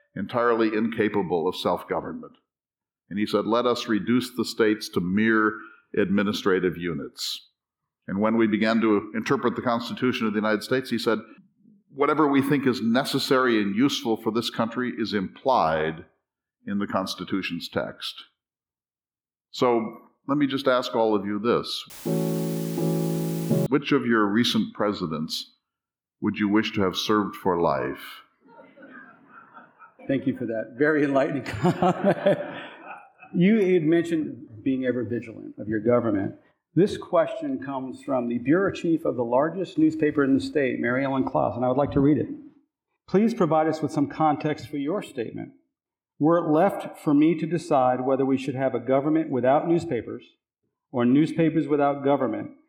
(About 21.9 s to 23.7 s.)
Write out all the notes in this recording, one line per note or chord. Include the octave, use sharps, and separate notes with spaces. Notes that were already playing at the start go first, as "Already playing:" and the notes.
E3 A3 C#4 F#4
E3 A3 C#4 F#4
C#3 E3 G#3 C#4 F#4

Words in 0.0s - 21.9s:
entirely incapable of self government. And he said, let us reduce the states to mere administrative units. And when we began to interpret the Constitution of the United States, he said, whatever we think is necessary and useful for this country is implied in the Constitution's text. So let me just ask all of you this.